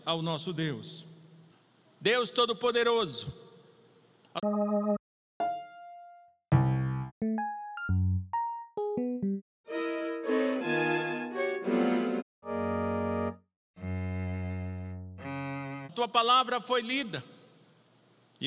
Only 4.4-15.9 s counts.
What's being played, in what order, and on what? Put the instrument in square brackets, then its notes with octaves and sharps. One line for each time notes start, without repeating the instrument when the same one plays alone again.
[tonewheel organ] G#3
[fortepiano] F5
C2
[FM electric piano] A3
G#5
F6
F#2
A#5
G#4
B3
G3
[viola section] E4 A#4 D#5
C4 D#4 A4 B4 C#5 D#5
D#3 B3 F4 G#5 A5
F#4 G4 C#5
F#3 G3 A3 B3 C4 F4
[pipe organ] F#2 A#3 G#4 A#4 D5 D#5
[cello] F#2
C#3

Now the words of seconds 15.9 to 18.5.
tua palavra foi lida. E